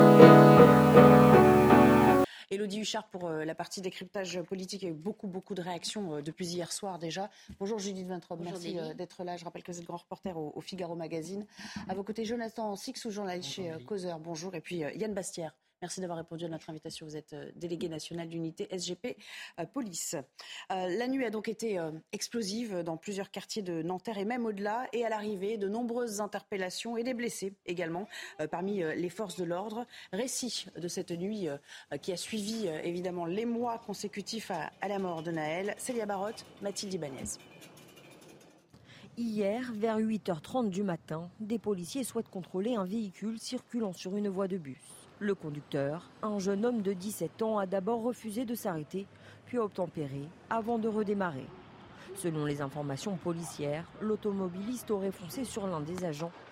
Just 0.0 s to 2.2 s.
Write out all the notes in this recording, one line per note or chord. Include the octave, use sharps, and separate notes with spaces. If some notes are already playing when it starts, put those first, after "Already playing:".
Already playing: D3 G#3 B3 E4
D3 G#3 B3 E4
E2 D3 G#3 B3
E2 D3 G#3 B3
E2 B2 A3 D4 F#4
E2 B2 A3 D4 F#4
C#4 F#4